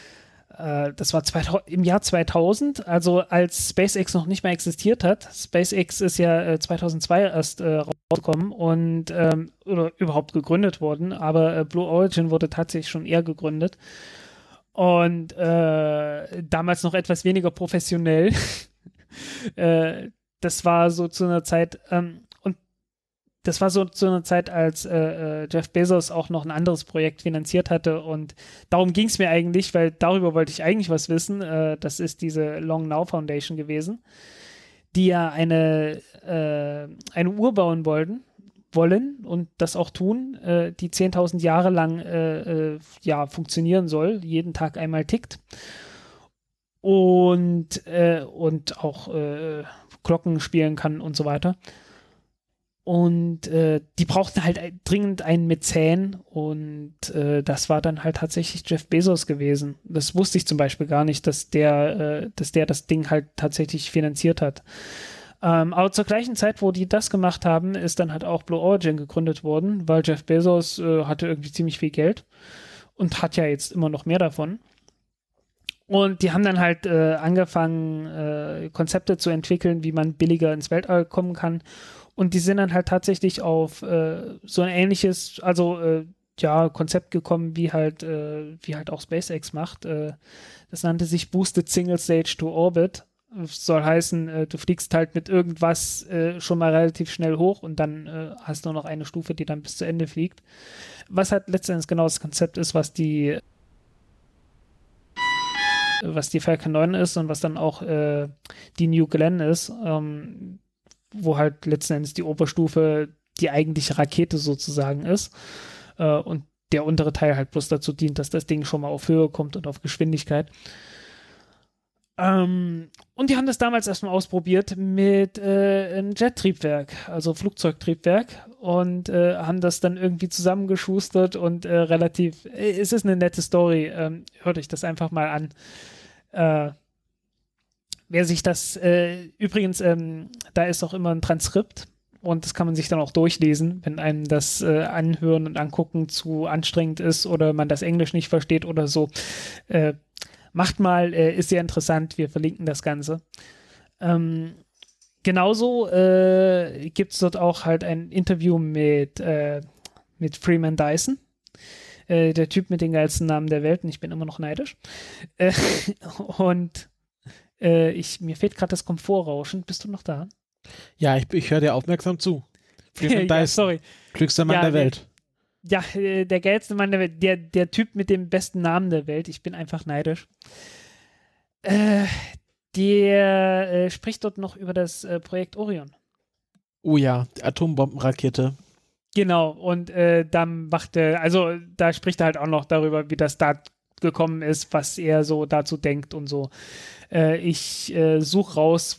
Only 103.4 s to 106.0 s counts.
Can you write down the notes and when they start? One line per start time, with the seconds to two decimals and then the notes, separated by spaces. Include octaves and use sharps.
105.19 B5
105.57 G#5 A6